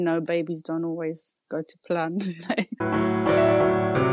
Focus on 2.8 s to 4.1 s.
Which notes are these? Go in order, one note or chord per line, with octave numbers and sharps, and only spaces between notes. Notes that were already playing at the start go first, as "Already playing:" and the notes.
Already playing: A2 F#3 B4
A2 F#3
A2 F#3 D5
E5
D5
A2 F#3
C3 F#3